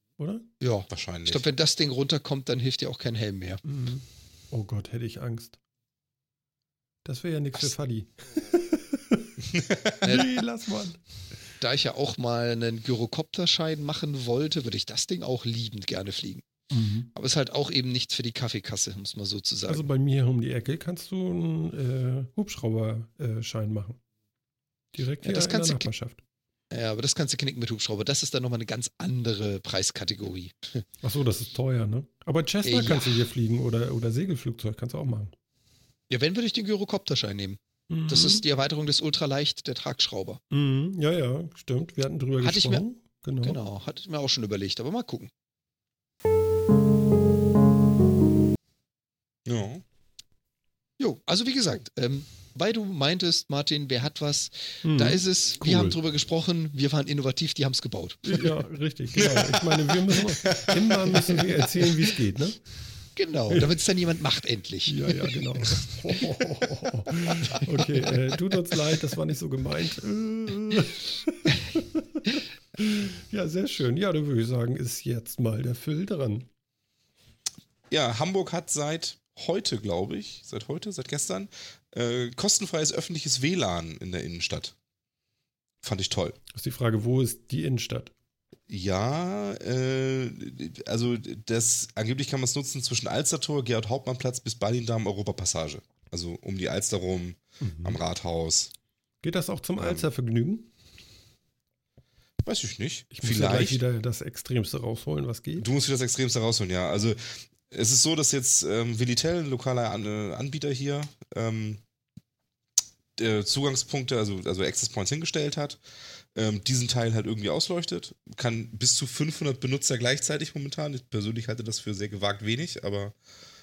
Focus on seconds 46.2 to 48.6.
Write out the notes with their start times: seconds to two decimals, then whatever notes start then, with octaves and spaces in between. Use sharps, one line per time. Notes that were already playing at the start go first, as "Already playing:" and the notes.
46.25 F#2 A4
46.69 C#3 G#3
47.12 F#2 G#4
47.55 C#3 G#3
47.99 F#2 F#4
48.21 D#4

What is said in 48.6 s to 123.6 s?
Ja. Jo, also wie gesagt, ähm, weil du meintest, Martin, wer hat was, hm, da ist es, cool. wir haben drüber gesprochen, wir waren innovativ, die haben es gebaut. Ja, richtig, genau. Ich meine, wir müssen immer müssen wir erzählen, wie es geht, ne? Genau, damit es dann jemand macht endlich. Ja, ja, genau. Okay, äh, tut uns leid, das war nicht so gemeint. ja, sehr schön. Ja, da würde ich sagen, ist jetzt mal der Füll dran. Ja, Hamburg hat seit heute, glaube ich, seit heute, seit gestern, äh, kostenfreies öffentliches WLAN in der Innenstadt. Fand ich toll. Das ist die Frage, wo ist die Innenstadt? Ja, äh, also das angeblich kann man es nutzen zwischen Alstertor, Gerhard Hauptmannplatz bis Berlin-Damm Europapassage. Also um die Alster rum, mhm. am Rathaus. Geht das auch zum ähm, Alstervergnügen? Weiß ich nicht. Ich muss Vielleicht. Ja gleich wieder das Extremste rausholen, was geht. Du musst wieder das Extremste rausholen, ja. Also es ist so, dass jetzt ähm, Vilitel, ein lokaler An äh, Anbieter hier, ähm, Zugangspunkte, also, also Access Points hingestellt hat, ähm, diesen Teil halt irgendwie ausleuchtet. Kann bis zu 500 Benutzer gleichzeitig momentan. Ich persönlich halte das für sehr gewagt wenig, aber